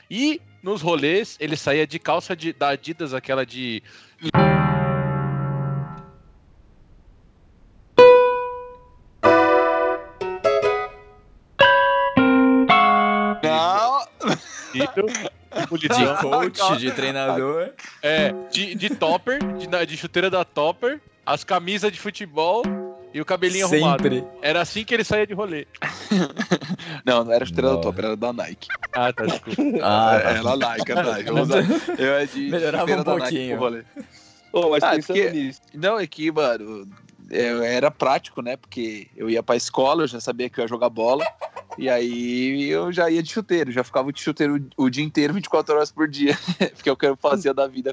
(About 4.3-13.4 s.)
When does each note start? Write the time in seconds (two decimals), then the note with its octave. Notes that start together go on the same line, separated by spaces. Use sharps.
4.35 D#2 C#3 F#3 G3 D5
7.99 B4
9.23 E4 F#4 B4 D5 E5
10.21 F#3
10.44 G#4 C#5 E5
10.62 G#4 B4 F5 F#5
11.61 C#5 B5 G6
12.17 C4 A#4
12.69 G#3 F5 F#5 C#6 E6